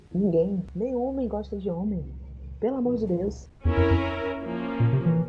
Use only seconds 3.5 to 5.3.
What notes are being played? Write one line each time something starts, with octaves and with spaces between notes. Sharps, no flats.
E2 C#4 E4 A#4
F2
F2
F3 A#3 C#4
A#2
C3
E3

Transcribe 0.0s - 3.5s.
Ninguém. Nem homem gosta de homem. Pelo amor de Deus.